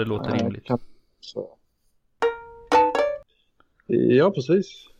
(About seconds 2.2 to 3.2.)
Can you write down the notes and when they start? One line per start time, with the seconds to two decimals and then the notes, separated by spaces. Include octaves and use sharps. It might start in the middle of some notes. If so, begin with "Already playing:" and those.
2.22 A#4
2.72 D#4 B4 A5
2.95 C#5 D5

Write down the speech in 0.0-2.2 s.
låter rimligt. kan- så.